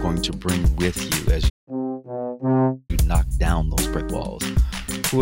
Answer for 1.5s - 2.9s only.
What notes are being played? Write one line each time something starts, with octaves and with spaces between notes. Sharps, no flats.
C3
B2
C3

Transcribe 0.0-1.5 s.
going to bring with you as